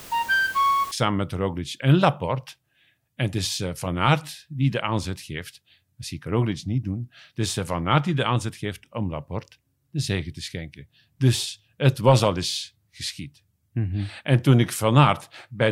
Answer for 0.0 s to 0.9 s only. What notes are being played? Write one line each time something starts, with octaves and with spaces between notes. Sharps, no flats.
A#5
G6
C#6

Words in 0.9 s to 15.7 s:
samen met Roglic en Laporte. En het is uh, Van Aert die de aanzet geeft. Dat zie ik Roglic niet doen. Het is Van Aert die de aanzet geeft om Laporte de zegen te schenken. Dus het was al eens geschied. Mm -hmm. En toen ik Van Aert bij